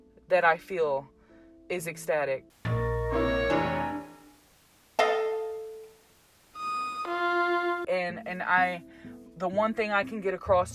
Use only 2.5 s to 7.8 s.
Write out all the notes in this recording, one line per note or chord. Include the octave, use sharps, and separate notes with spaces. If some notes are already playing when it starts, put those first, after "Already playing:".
A#1 A#4 D#5 C#6 A6
C3 A#3 E4 C#5
F1 A#1 E3 D4 G#5 A#5
A4 D#5 F5
D#6
F4